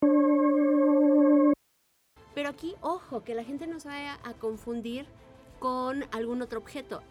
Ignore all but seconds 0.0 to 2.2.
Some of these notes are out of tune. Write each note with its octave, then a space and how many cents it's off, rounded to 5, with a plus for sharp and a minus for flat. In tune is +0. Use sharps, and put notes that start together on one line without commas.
D4 +0 C#5 -40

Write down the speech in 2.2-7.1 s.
Pero aquí, ojo, que la gente no se vaya a confundir con algún otro objeto.